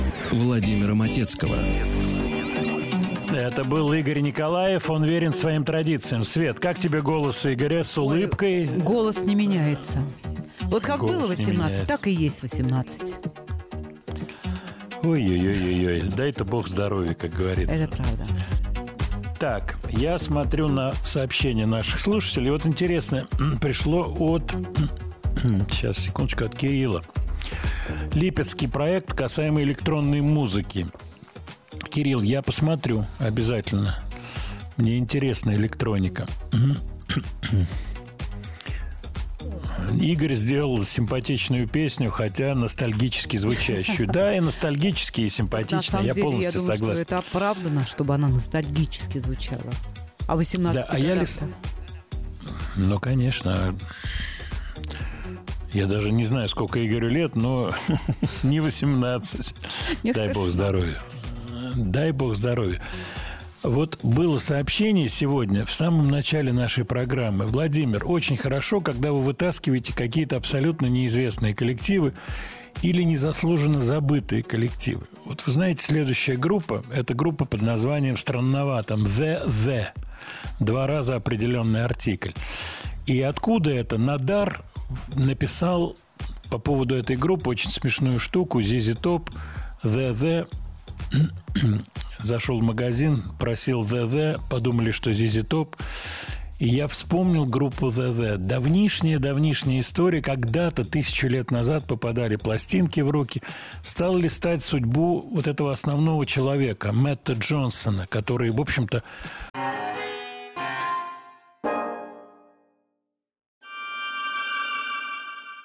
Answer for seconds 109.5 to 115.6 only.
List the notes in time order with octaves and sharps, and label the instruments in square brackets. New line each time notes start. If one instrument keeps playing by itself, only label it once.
[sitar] C3 F#3
G#2
B3 G#4
C3 A3 F4
F4
[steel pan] A#3 D4 G#4 C5 D#5 G#5
[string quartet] D6 F6 G6